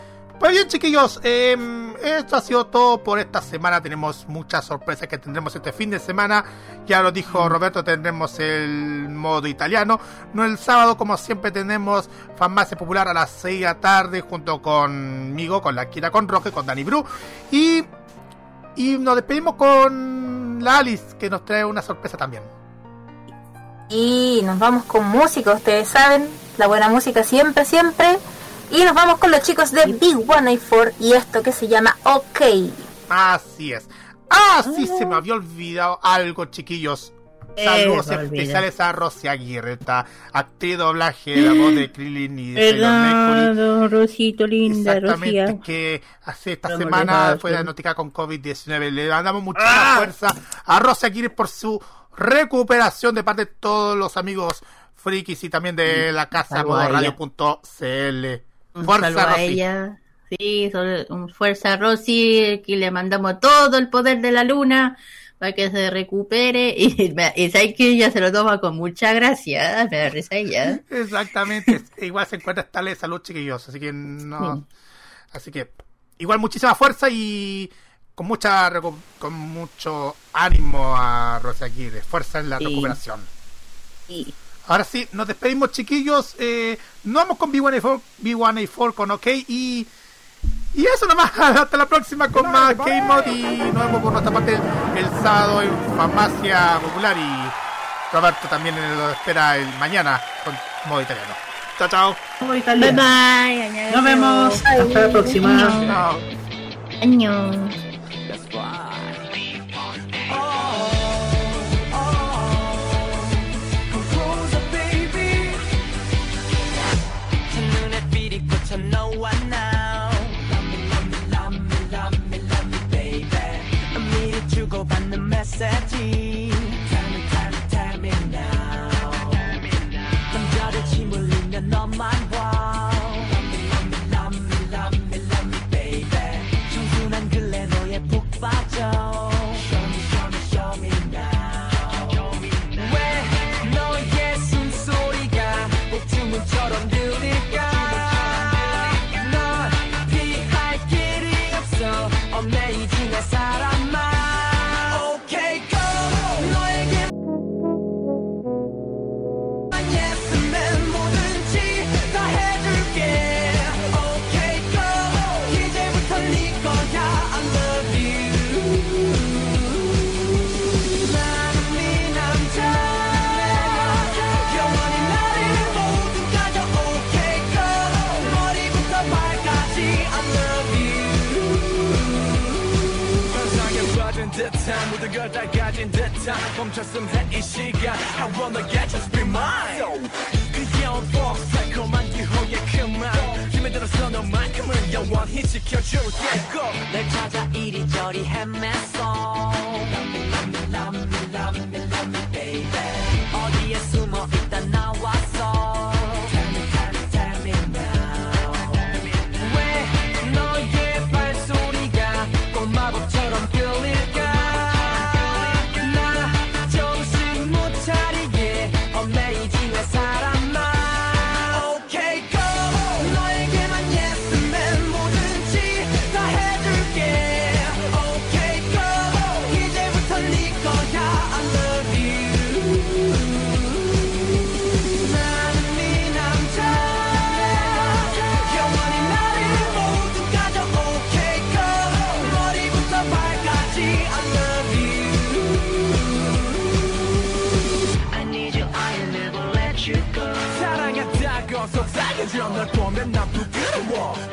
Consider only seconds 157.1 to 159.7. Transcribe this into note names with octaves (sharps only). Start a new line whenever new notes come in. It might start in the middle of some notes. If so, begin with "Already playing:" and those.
Already playing: F#2 E3 G#3
D#4
E4
C#4
C#2 B2 G#3 B3
B3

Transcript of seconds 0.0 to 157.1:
Pues bien, chiquillos, em, esto ha sido todo por esta semana. Tenemos muchas sorpresas que tendremos este fin de semana. Ya lo dijo Roberto, tendremos el modo italiano. No el sábado, como siempre, tenemos Farmacia Popular a las 6 de la tarde junto conmigo, con la Kira con Roque, con Dani Bru. Y, y nos despedimos con la Alice, que nos trae una sorpresa también. Y nos vamos con música, ustedes saben, la buena música siempre, siempre. Y nos vamos con los chicos de Big One A4 y esto que se llama OK. Así es. Ah, sí, se me había olvidado algo, chiquillos. Saludos Eh, especiales a Rosy Aguirre, esta actriz de doblaje, la voz de Krillin y de. Perdón, Rosito linda, Exactamente, que hace esta semana fue diagnosticada con COVID-19. Le mandamos muchísima fuerza a Rosy Aguirre por su recuperación de parte de todos los amigos frikis y también de la casa. Un Fuerza, Rosy. ella. Sí, un fuerza Rosy, que le mandamos todo el poder de la luna para que se recupere. Y, y sabes que ella se lo toma con mucha gracia, me da risa ella. Exactamente. igual se encuentra estable de salud, chiquillos. Así que no. Sí. Así que igual muchísima fuerza y con mucha con mucho ánimo a Rosa Aguirre. Fuerza en la Sí. recuperación. Y Ahora sí, nos despedimos, chiquillos. Eh, nos vamos con B1A4, B1A4 con OK y. Y eso nomás, hasta la próxima con más K-Mod y nos vemos por nuestra parte el sábado en Farmacia Popular y Roberto también lo espera el mañana con modo italiano. Chao, chao. bye bye. Nos vemos. Hasta la próxima. Chao. Año. 주고받는 메시지 Tell me, tell me, tell me now 남자를 침 흘리며 너만